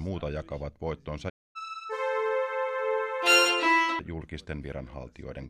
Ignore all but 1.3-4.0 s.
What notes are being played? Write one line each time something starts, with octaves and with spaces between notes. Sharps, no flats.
E6
A4 C5
F4 F6
E4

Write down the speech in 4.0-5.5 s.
julkisten viranhaltijoiden